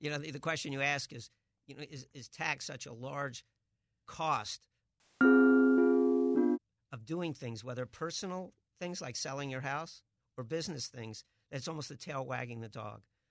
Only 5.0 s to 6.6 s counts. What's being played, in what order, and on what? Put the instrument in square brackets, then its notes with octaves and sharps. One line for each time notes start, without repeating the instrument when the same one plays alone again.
[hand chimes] C4 F4 G#4 F6
C4 F4 G#4
B3 D4 F4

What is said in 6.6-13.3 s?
of doing things, whether personal things like selling your house or business things, that's almost the tail wagging the dog.